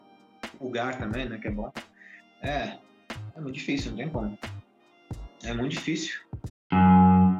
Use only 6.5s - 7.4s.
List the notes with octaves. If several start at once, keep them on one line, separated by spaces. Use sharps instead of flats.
F#2